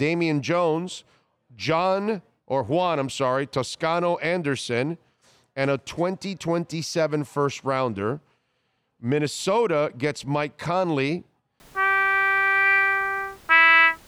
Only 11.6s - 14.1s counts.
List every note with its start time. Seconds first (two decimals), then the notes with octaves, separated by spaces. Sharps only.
11.77 G4
13.50 E4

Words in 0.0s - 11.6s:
Damian Jones, John or Juan, I'm sorry, Toscano Anderson, and a 2027 first rounder. Minnesota gets Mike Conley,